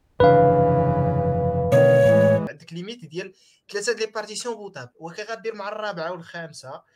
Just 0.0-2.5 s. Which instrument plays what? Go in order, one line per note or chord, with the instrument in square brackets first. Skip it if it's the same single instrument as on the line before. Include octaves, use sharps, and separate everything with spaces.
[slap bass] F1 G2 D4 [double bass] C#3 E3 [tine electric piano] B4 F5
[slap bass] B2 D3 G#3 [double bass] D#3 [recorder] C#5
[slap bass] A2 [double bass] E3 G#3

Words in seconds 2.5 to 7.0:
عندك limite ديال ثلاثة les partitions bootables وكي غادير مع الرابعة والخامسة.